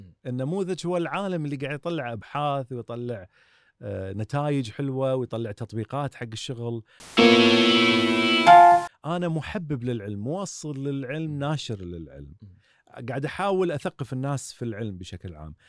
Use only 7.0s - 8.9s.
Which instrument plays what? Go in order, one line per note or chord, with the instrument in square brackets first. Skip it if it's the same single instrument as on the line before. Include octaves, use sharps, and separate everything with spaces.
[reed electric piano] A#3 B3 F4 [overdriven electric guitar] E4 C#5
[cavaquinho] F4 [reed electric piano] G#5 A5 F6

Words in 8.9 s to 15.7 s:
أنا محبب للعلم موصل للعلم ناشر للعلم. قاعد أحاول أثقف الناس في العلم بشكل عام.